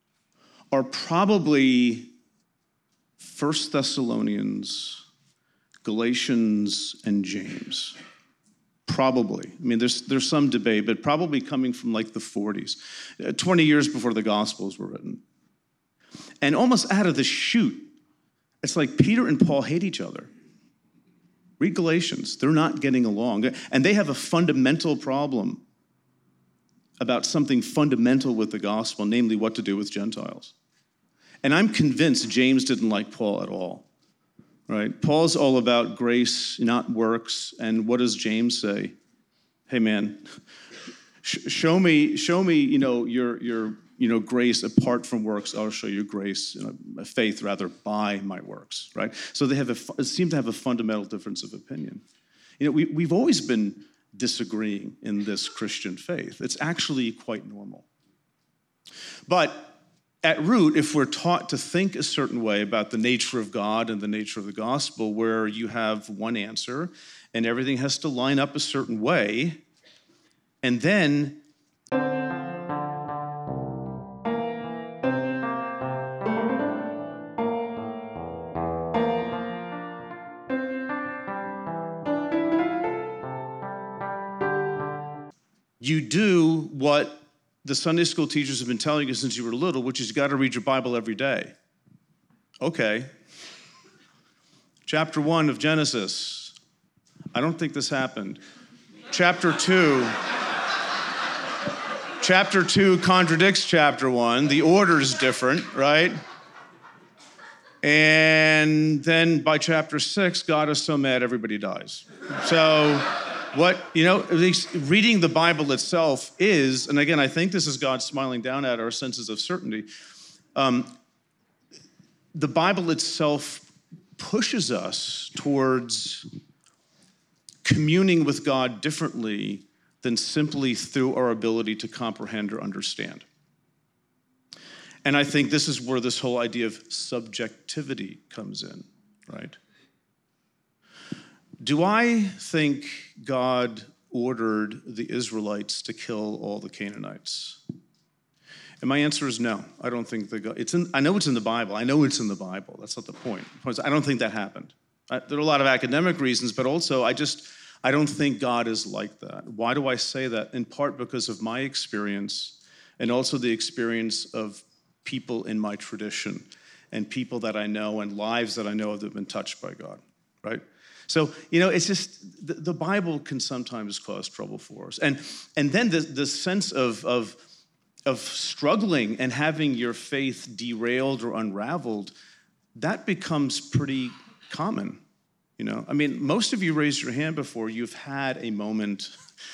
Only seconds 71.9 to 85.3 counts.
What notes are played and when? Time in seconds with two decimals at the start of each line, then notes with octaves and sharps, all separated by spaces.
71.92 D3 C4
72.30 F3
72.69 D3
73.08 D3
73.47 C2
73.86 G3
74.25 E3 A#3
74.64 E3
75.03 C3 C4
75.43 A#3
75.81 C3
76.21 G3 A3
76.37 A#3
76.49 C4
76.59 A2 D4
76.99 E3
77.38 A2 A#3
77.77 A2
78.16 E2
78.55 E2
78.94 F3 A#3
79.33 F3
79.72 D4
80.11 F4
80.50 C4 F4
80.89 D4
81.28 G3
81.67 E3
82.06 E3 D4
82.32 E4
82.45 G3
82.52 E4
82.59 F4
82.84 C3 A4
83.23 C3
83.62 G3
84.01 G3
84.41 D3 G4
84.80 D3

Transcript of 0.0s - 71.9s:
are probably First Thessalonians, Galatians, and James. Probably. I mean, there's, there's some debate, but probably coming from like the 40s, uh, 20 years before the Gospels were written. And almost out of the chute, it's like Peter and Paul hate each other. Read Galatians. They're not getting along. And they have a fundamental problem about something fundamental with the gospel, namely what to do with Gentiles. And I'm convinced James didn't like Paul at all. Right? Paul's all about grace, not works. And what does James say? Hey man, show me, show me, you know, your your you know, grace apart from works, I'll show you grace, you know, faith rather by my works, right? So they have a, seem to have a fundamental difference of opinion. You know, we, we've always been disagreeing in this Christian faith. It's actually quite normal. But at root, if we're taught to think a certain way about the nature of God and the nature of the gospel, where you have one answer and everything has to line up a certain way, and then